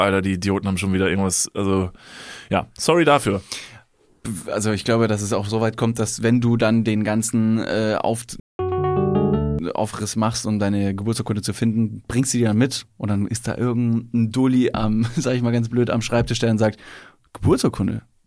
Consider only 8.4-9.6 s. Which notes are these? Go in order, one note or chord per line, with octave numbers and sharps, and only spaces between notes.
F#2 F#4
F#4
D3
F#4
D3 G3 G4
D3 G#3 G#4
D2 A3 A4